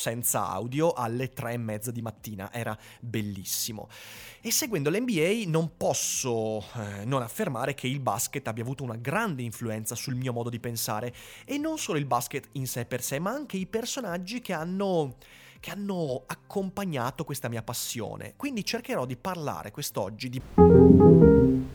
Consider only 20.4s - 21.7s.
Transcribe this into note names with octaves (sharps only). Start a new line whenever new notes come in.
F2 G#4
A#4
C3 G4
G#4
G2
G#4
E3
G4
C#2 A#4
C3